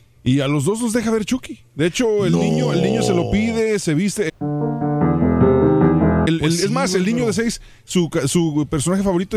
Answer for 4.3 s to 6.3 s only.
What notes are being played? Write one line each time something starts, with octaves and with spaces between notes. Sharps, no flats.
D3
A#3
D3
E2
E1
C3
D#3
E2
E1